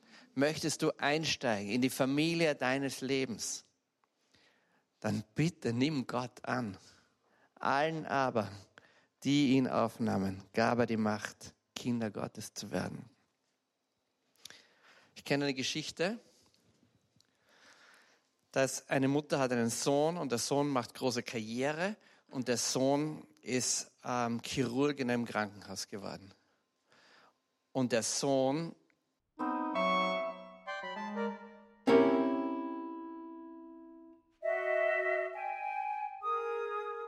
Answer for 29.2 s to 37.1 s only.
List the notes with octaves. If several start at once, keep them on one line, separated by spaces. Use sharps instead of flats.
B3 C4 D#4
F#3 E5 C#6
D5 G5 C6
F#3 B5
G#3 A5
A#4 D5
C4 C#4 E4 G4 A#4 C#5
F#4 D#5 E5
G5 G#5
G#4 A#4 D#6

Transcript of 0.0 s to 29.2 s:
Möchtest du einsteigen in die Familie deines Lebens? Dann bitte nimm Gott an. Allen aber, die ihn aufnahmen, gab er die Macht, Kinder Gottes zu werden. Ich kenne eine Geschichte, dass eine Mutter hat einen Sohn und der Sohn macht große Karriere und der Sohn ist ähm, Chirurg in einem Krankenhaus geworden. Und der Sohn